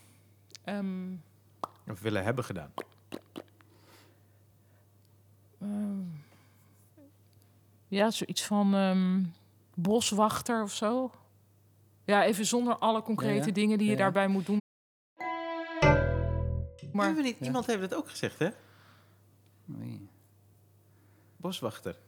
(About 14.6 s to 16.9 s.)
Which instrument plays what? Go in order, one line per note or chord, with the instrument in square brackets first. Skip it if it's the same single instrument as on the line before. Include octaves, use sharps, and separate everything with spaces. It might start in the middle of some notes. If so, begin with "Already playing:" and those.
[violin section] E4 [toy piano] F#5
[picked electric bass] E1 [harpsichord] D4 [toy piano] B4 C#5